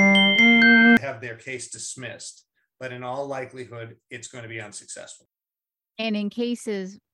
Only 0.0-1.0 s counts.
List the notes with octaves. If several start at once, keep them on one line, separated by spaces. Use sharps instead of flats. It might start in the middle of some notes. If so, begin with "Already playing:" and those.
Already playing: G3 C7
G7
A#3 C7
G6